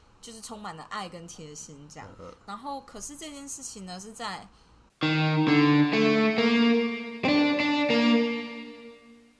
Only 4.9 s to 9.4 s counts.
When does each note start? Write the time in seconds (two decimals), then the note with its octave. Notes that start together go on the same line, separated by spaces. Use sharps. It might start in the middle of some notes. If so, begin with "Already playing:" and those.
5.03 D#3
5.48 D3
5.93 A3
6.38 A#3
7.25 C4
7.29 D4
7.60 D4
7.90 A#3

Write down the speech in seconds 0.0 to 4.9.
就是充满了爱跟贴心这样，然后可是这件事情呢是在